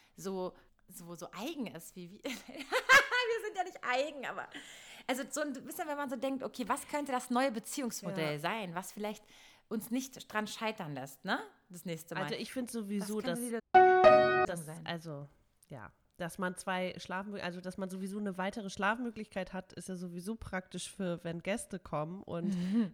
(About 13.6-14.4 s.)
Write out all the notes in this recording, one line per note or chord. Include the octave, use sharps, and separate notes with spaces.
F#4
D#5